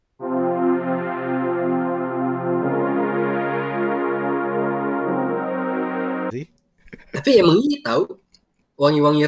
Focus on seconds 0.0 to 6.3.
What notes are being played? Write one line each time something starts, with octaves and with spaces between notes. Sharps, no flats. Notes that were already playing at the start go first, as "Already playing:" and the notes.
C3 F3 C4 F4
C#3 G#3 C#4 F4 A#4
F#3 C4 D#4 A#4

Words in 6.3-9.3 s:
sih? tapi emang iya tahu wangi-wangi